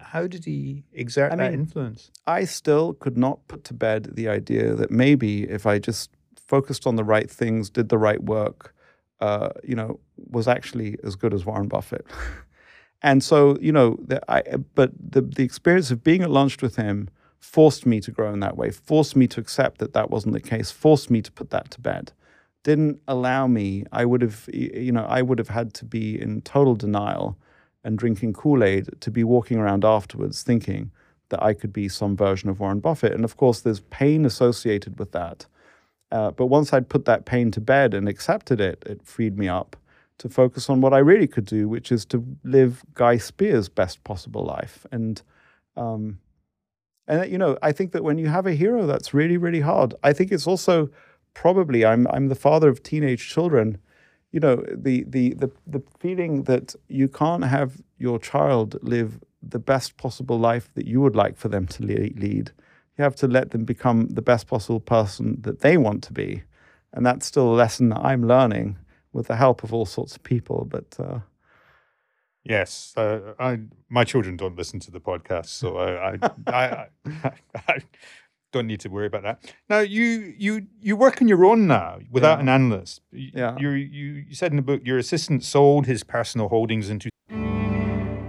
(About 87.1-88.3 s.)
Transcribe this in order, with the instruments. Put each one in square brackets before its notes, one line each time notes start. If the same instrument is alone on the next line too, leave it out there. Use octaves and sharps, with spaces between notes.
[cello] D2 A3 [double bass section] G#2 G3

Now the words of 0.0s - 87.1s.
How did he exert I that mean, influence? I still could not put to bed the idea that maybe if I just focused on the right things, did the right work, uh, you know, was actually as good as Warren Buffett. and so, you know, the, I, but the the experience of being at lunch with him forced me to grow in that way, forced me to accept that that wasn't the case, forced me to put that to bed. Didn't allow me. I would have, you know, I would have had to be in total denial and drinking Kool Aid to be walking around afterwards thinking that I could be some version of Warren Buffett. And of course, there's pain associated with that. Uh, but once I'd put that pain to bed and accepted it, it freed me up to focus on what I really could do, which is to live Guy Spier's best possible life. And, um, and you know, I think that when you have a hero, that's really, really hard. I think it's also probably I'm I'm the father of teenage children. You know, the the the the feeling that you can't have your child live the best possible life that you would like for them to lead. You have to let them become the best possible person that they want to be, and that's still a lesson that I'm learning with the help of all sorts of people. But uh, Yes, uh, I my children don't listen to the podcast, so I I, I, I, I don't need to worry about that. Now you you you work on your own now without Yeah. an analyst. Y- Yeah. you you you said in the book your assistant sold his personal holdings in two